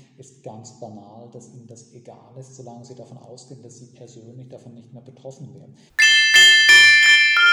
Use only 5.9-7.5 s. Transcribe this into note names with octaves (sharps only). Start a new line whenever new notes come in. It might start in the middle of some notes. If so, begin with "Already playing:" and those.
A6 C7 E7 G7
A6 C7 E7 G7
A6 D7 G7
A6 D7 G7
F6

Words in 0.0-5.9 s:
ist ganz banal, dass ihnen das egal ist, solange sie davon ausgehen, dass sie persönlich davon nicht mehr betroffen werden.